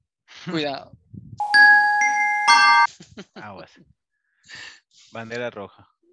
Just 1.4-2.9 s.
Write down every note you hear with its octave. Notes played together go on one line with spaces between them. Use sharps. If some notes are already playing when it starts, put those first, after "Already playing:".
Already playing: G#5
G#6
C7
A#5 D6 G6 C7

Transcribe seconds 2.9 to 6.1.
Aguas. Bandera roja.